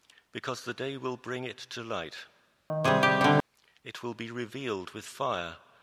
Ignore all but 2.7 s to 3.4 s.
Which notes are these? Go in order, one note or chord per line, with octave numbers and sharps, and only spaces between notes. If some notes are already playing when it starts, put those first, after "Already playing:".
Already playing: D#3
C3 G3 G#4
G4
D3 G3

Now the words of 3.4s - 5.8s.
It will be revealed with fire,